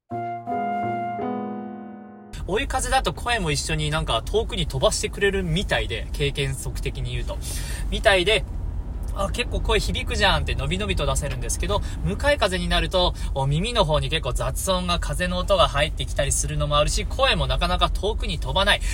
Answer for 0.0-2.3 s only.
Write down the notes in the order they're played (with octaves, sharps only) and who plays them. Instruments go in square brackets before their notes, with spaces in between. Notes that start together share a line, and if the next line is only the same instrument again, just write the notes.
[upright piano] A#2 [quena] F5
[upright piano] G#3 B3 [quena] F5
[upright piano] A#2
G#3 B3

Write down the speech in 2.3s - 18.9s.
追い風だと声も一緒になんか遠くに飛ばしてくれるみたいで、経験則的に言うと。みたいで、あ、結構声響くじゃんって伸び伸びと出せるんですけど、向かい風になると、耳の方に結構雑音が風の音が入ってきたりするのもあるし、声もなかなか遠くに飛ばない。